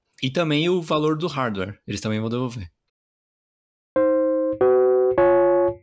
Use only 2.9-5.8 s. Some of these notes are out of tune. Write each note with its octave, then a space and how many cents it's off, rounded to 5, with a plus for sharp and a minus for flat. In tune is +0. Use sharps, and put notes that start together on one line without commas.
D#4 +20 C5 +5
F#4 +35 B4 +45
F4 +0 C#5 +0 G#5 +45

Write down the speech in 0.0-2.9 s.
E também o valor do hardware, eles também vão devolver.